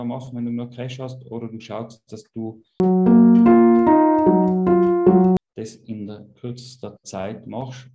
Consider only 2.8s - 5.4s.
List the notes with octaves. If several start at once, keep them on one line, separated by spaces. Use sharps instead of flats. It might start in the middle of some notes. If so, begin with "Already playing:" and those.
Already playing: F#3
A#3
F4
D#4
F#3
F4
F#3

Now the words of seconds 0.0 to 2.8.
machen, wenn du nur Cash hast, oder du schaust, dass du